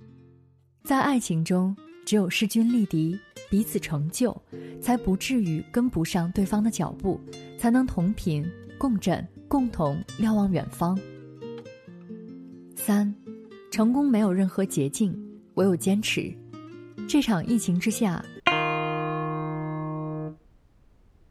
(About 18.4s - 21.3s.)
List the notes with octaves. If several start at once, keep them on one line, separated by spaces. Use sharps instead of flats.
D#3 F4